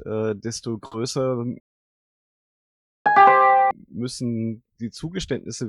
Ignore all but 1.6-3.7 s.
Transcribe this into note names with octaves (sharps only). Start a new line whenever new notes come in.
G#5
G4
C5